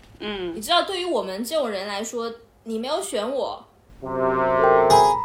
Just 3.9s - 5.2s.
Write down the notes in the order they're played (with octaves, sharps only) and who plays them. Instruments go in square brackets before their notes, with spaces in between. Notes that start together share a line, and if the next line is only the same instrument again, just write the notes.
[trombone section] F#2 C3
[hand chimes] A4 A#4 G5
[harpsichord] G#4 [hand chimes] A#5 B5